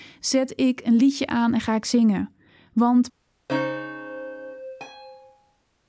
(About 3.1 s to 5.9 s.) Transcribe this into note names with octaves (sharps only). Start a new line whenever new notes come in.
C#3 D#4 C5
G#5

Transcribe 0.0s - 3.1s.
zet ik een liedje aan en ga ik zingen. Want